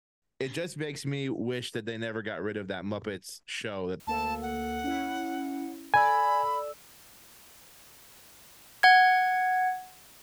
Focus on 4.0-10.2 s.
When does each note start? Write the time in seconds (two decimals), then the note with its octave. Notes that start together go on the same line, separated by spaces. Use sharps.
4.07 D2 A#3 A4 A5
4.42 F#5
4.84 C#4 E4
5.94 A4 D5 G#5 B5 E6
8.83 F#5 G#6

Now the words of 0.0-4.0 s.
It just makes me wish that they never got rid of that Muppets show that